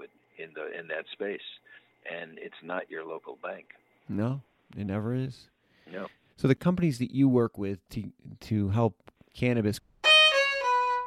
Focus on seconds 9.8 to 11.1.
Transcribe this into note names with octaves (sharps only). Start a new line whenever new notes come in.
D#5
C#5
B4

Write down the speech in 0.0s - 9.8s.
in, in the in that space, and it's not your local bank. No, it never is. No. So the companies that you work with to to help cannabis